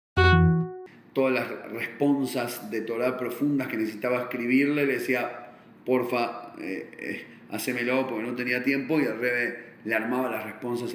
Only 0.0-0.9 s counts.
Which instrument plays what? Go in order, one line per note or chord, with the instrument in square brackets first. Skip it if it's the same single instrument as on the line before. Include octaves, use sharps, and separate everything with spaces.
[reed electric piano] F2 [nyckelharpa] F#4
[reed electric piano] E3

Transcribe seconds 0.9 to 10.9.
todas las responsas de Torah profundas que necesitaba escribirle, le decía, porfa, eh, eh, hacémelo porque no tenía tiempo, y el Rebe le armaba las responsas